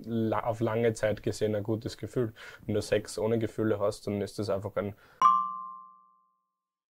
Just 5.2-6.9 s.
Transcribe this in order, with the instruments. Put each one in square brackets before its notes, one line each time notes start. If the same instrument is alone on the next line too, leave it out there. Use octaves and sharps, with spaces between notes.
[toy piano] C6 D6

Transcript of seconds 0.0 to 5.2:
auf lange Zeit gesehen ein gutes Gefühl. Wenn du Sex ohne Gefühle hast, dann ist das einfach ein,